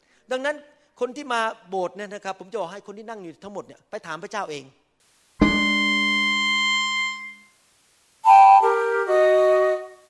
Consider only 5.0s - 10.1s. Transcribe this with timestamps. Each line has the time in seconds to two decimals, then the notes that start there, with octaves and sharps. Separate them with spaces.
5.41 G#3 D4 C6
8.26 G5 A5 B5
8.61 G4 A#4
9.07 F#4 D#5